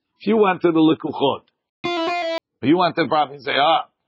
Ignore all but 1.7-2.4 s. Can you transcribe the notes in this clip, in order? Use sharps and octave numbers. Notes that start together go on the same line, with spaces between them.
F4
E4
F4
E4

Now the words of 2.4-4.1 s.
you went to the property and say, ah,